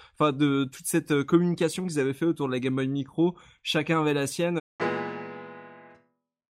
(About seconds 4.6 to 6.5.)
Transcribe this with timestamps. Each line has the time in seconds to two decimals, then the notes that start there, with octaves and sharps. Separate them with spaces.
4.80 A#2 E3 G#3 B3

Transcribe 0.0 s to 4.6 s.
enfin de toute cette communication qu'ils avaient fait autour de la Game Boy Micro. Chacun avait la sienne.